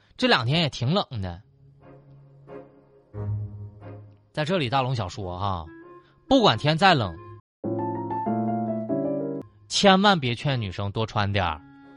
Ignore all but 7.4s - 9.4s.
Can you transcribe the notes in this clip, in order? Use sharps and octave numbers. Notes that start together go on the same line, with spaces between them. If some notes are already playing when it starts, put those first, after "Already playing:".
A2 F3 C#4 C#5
A5
A#5
A5
A#2 A3 E4 F5
F5
E5
D3 G3 C#4 E4 E5
D5
A#4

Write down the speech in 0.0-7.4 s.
这两天也挺冷的。在这里，大龙想说哈，不管天再冷，